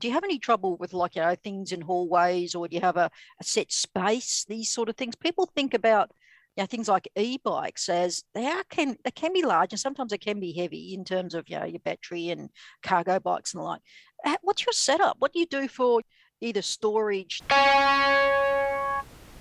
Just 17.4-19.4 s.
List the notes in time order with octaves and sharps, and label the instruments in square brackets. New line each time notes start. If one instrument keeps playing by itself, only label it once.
[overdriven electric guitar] C#5 G#5